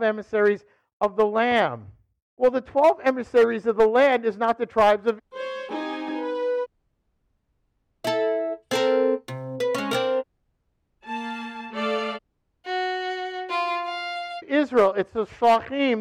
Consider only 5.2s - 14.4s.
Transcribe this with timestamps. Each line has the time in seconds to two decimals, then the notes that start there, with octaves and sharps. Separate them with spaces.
5.34 C5 C#5
5.71 C4 D#4 G4 G#5
6.17 B4
8.04 E4 A4
8.71 C4 A4 A#4
9.28 C3
9.60 B4
9.74 G#3 C#4
9.91 C4 D4 A#4
11.06 A#3 A5
11.73 A3 A4 D5 F5
12.66 F#4
13.50 F4
13.85 F5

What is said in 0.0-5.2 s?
emissaries of the Lamb. Well, the 12 emissaries of the land is not the tribes of